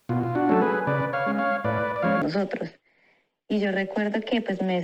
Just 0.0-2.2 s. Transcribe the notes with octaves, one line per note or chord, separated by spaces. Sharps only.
B2 F4
F4
D4 F#4
F#3 A3 C#4 A4
G#4 B4
C#3 B4 D5
C#5 F5
G#3 C#4
C#5 F5
A2 B4 D5
D5
F3 G#3 C#4 C#5 F5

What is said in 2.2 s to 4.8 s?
nosotros. Y yo recuerdo que pues me